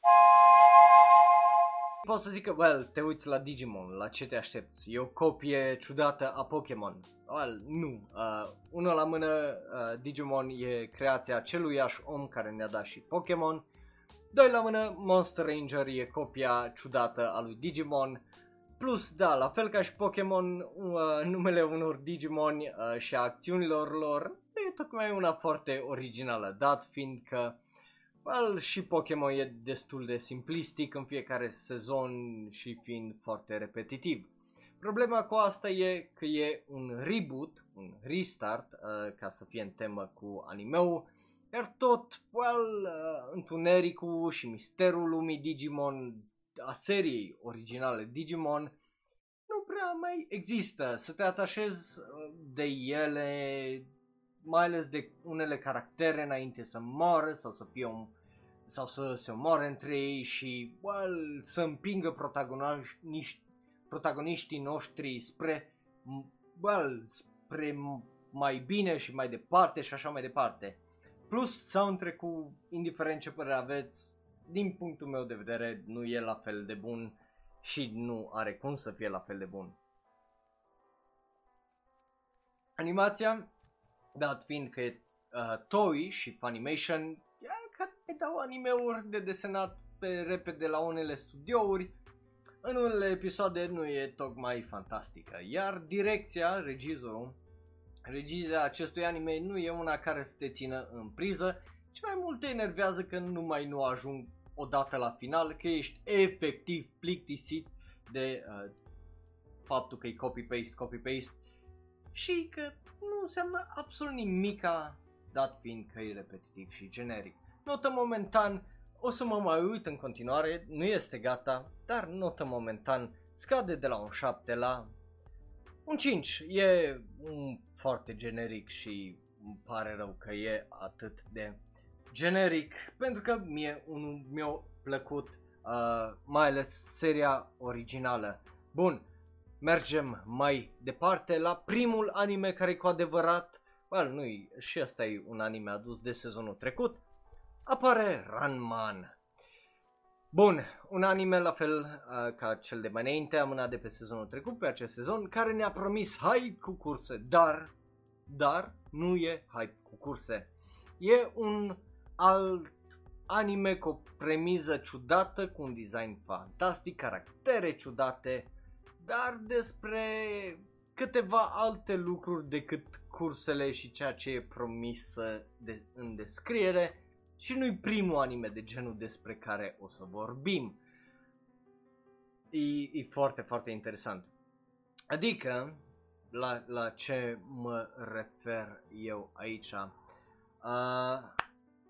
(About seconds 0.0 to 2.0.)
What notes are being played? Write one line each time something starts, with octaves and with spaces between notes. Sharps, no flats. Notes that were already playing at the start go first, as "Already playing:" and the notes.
F5 G#5 C6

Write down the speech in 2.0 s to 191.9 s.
pot să zică, well, te uiți la Digimon, la ce te aștepți? E o copie ciudată a Pokémon. Well, nu. Uh, unul la mână, uh, Digimon e creația aceluiași om care ne-a dat și Pokémon. Doi la mână, Monster Ranger e copia ciudată a lui Digimon. Plus, da, la fel ca și Pokémon, uh, numele unor Digimon uh, și a acțiunilor lor e tocmai una foarte originală, dat fiind că Well, și Pokémon e destul de simplistic în fiecare sezon și fiind foarte repetitiv. Problema cu asta e că e un reboot, un restart, uh, ca să fie în temă cu animeul, iar tot, well, uh, întunericul și misterul lumii Digimon, a seriei originale Digimon, nu prea mai există. Să te atașezi uh, de ele, mai ales de unele caractere înainte să moară sau să fie un sau să se omoare între ei și well, să împingă protagoniști, protagoniștii noștri spre, well, spre mai bine și mai departe și așa mai departe. Plus soundtrack-ul, indiferent ce părere aveți, din punctul meu de vedere nu e la fel de bun și nu are cum să fie la fel de bun. Animația, dat fiind că e uh, Toei și Funimation, care dau animeuri de desenat pe repede la unele studiouri, în unele episoade nu e tocmai fantastică, iar direcția, regizorul, regizia acestui anime nu e una care să te țină în priză, ci mai mult te enervează că numai nu ajung odată la final, că ești efectiv plictisit de uh, faptul că e copy-paste, copy-paste și că nu înseamnă absolut nimica dat fiind că e repetitiv și generic. Notă momentan, o să mă mai uit în continuare, nu este gata, dar notă momentan scade de la un 7 la un 5. E un foarte generic și îmi pare rău că e atât de generic, pentru că mie unul mi-a plăcut, uh, mai ales seria originală. Bun, mergem mai departe la primul anime care e cu adevărat, well, nu și asta e un anime adus de sezonul trecut, apare Ranman. Bun, un anime la fel uh, ca cel de mai înainte, amânat de pe sezonul trecut, pe acest sezon, care ne-a promis hype cu curse, dar, dar nu e hype cu curse. E un alt anime cu o premiză ciudată, cu un design fantastic, caractere ciudate, dar despre câteva alte lucruri decât cursele și ceea ce e promis de, în descriere și nu-i primul anime de genul despre care o să vorbim. E, e foarte, foarte interesant. Adică, la, la ce mă refer eu aici? Uh,